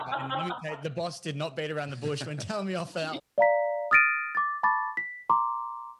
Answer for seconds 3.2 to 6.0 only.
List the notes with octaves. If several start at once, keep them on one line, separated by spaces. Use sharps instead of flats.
D5 F5 A#5 B6
D#6 F6 A6 A#6 D7 D#7
D6 A6
A5 B5 C#6 D6 A6
B6
A#5 C6 D6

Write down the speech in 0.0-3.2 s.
And the boss did not beat around the bush when telling me off for that